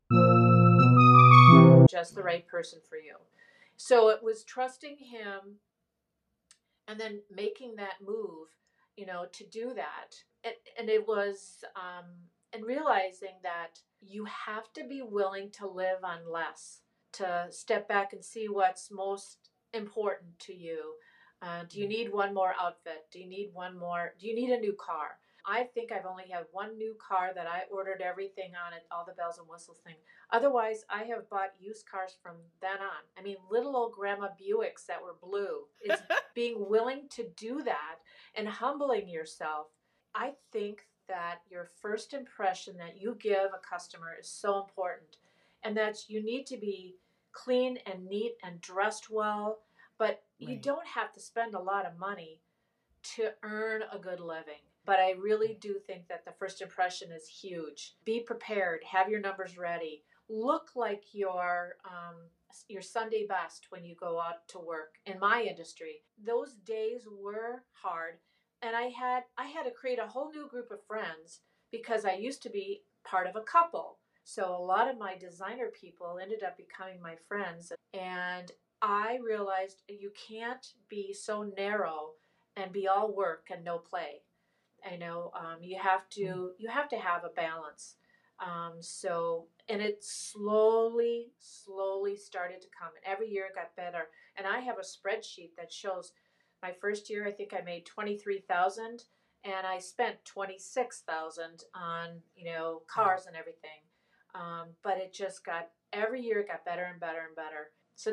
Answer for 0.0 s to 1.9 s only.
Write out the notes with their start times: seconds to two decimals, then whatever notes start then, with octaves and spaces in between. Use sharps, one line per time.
0.10 A#2 F3 E6
0.79 B2 E6
0.97 D#6
1.14 D6
1.31 C#6
1.48 C3 E3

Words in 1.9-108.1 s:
just the right person for you. So it was trusting him and then making that move you know to do that. And, and it was um, and realizing that you have to be willing to live on less to step back and see what's most important to you. Uh, do you need one more outfit? Do you need one more do you need a new car i think i've only had one new car that i ordered everything on it all the bells and whistles thing Otherwise, I have bought used cars from then on. I mean, little old grandma Buicks that were blue. It's being willing to do that and humbling yourself. I think that your first impression that you give a customer is so important, and that you need to be clean and neat and dressed well, but you don't have to spend a lot of money to earn a good living. But I really do think that the first impression is huge. Be prepared, have your numbers ready, look like your um, your Sunday best when you go out to work. In my industry, those days were hard, and I had I had to create a whole new group of friends because I used to be part of a couple. So a lot of my designer people ended up becoming my friends, and I realized you can't be so narrow and be all work and no play. I know um, you have to mm. you have to have a balance. Um, so and it slowly, slowly started to come, and every year it got better. And I have a spreadsheet that shows my first year. I think I made twenty three thousand, and I spent twenty six thousand on you know cars and everything. Um, but it just got every year it got better and better and better. So